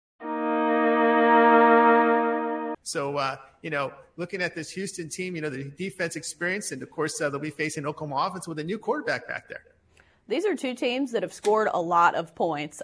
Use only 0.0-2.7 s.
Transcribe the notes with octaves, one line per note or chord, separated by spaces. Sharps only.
A#3 D#4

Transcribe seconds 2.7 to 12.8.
So, uh, you know, looking at this Houston team, you know, the defense experience, and of course, uh, they'll be facing Oklahoma offense with a new quarterback back there. These are two teams that have scored a lot of points.